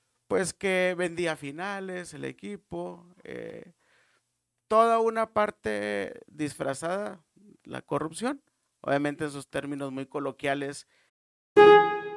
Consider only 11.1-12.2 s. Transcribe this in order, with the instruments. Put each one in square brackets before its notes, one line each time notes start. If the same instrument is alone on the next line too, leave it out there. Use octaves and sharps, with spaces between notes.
[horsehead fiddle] G#4